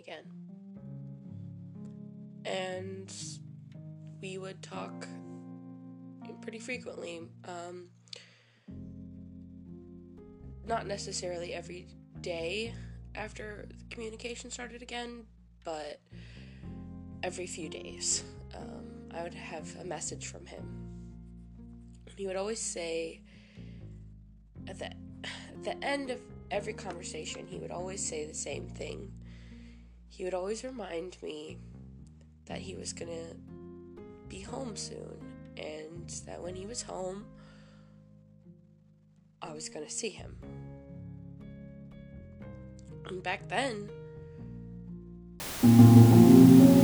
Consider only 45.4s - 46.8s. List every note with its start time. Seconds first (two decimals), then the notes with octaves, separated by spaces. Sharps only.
45.63 A#2
45.79 A#2
45.95 A#2
46.11 F3
46.27 C3
46.44 C3
46.60 C#4